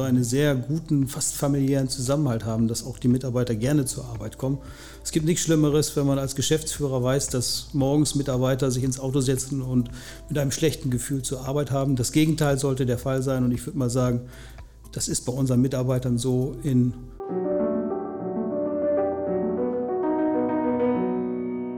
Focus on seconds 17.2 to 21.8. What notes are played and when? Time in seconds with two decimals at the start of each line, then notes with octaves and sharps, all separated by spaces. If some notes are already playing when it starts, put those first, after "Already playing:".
Already playing: G4
17.29 F#3
17.44 D4
17.59 A3
17.75 A3
17.90 G4
18.05 G4
18.20 F#3
18.36 A3
18.51 D4
18.66 D4
18.82 D4
18.97 G4
19.12 D4
19.27 F#3
19.42 A3
19.57 B3
19.73 B3
19.88 F#4
20.03 D#4
20.18 D#4
20.34 B3
20.49 D#4
20.64 B3
20.80 B3
20.95 F#3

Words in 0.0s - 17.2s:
einen sehr guten, fast familiären Zusammenhalt haben, dass auch die Mitarbeiter gerne zur Arbeit kommen. Es gibt nichts Schlimmeres, wenn man als Geschäftsführer weiß, dass morgens Mitarbeiter sich ins Auto setzen und mit einem schlechten Gefühl zur Arbeit haben. Das Gegenteil sollte der Fall sein. Und ich würde mal sagen, das ist bei unseren Mitarbeitern so in